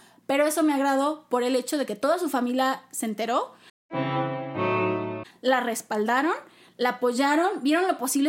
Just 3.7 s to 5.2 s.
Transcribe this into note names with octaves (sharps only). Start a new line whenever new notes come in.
C#3 E3 C4 E4
A2 F#3 A3 D#4